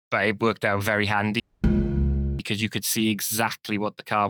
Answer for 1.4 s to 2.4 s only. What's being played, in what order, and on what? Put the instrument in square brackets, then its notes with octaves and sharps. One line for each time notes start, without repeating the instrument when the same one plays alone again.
[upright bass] C#2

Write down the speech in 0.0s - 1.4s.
But it worked out very handy